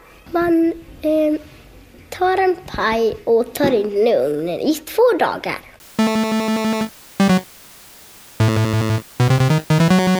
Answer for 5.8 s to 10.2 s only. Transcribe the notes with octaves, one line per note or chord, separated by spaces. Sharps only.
A3
G3
F#3
A2
B2
C3
C3
D#3
D#3
E3
F#3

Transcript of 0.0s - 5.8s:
Man eh, tar en paj och tar in den i ugnen i två dagar.